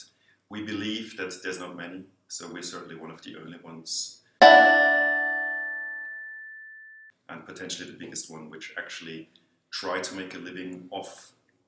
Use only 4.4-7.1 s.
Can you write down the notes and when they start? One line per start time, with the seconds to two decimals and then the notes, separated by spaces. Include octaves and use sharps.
4.42 D4 E4 F#5 A6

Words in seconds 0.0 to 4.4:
We believe that there's not many, so we're certainly one of the only ones,